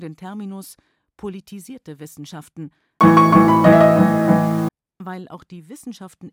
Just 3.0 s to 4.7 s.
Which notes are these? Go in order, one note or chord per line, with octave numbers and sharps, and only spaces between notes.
A2 E3 C#6
C#6
A2 E3 C#6
B5
A2 E3 D#5
E5
D#5
A2 E3
A2 E3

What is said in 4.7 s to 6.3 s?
weil auch die Wissenschaften